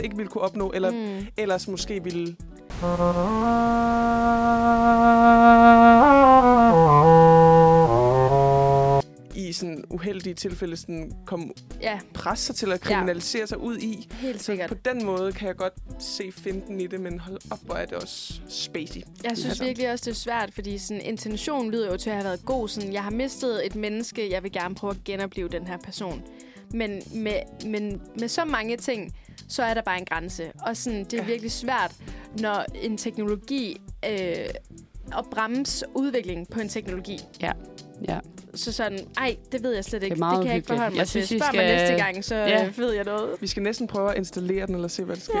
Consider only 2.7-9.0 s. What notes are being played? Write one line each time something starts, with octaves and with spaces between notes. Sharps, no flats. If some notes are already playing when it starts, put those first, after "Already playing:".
F3
F3
F3
A3
A#3
D4
C#4
C4
B3
A#3
E3
D3
E3
A#2
B2
C3
C#3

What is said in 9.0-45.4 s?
i sådan uheldige tilfælde sådan komme ja presse sig til at kriminalisere ja. sig ud i. helt Så sikkert. på den måde kan jeg godt se finten i det, men hold op, hvor er det også spacey. Jeg synes Altså. virkelig også, det er svært, fordi sådan, intentionen lyder jo til at have været god. Sådan, jeg har mistet et menneske, jeg vil gerne prøve at genopleve den her person. Men med, men med så mange ting, så er der bare en grænse. Og sådan, det er virkelig svært, når en teknologi... Øh, at bremse udvikling på en teknologi. Ja. ja. Så sådan, ej, det ved jeg slet ikke. Det, det kan jeg ikke forholde mig Jeg til. synes, Spørg mig skal- næste gang, så Ja. ja. ved jeg noget. Vi skal næsten prøve at installere den, eller se, hvad der sker Ja.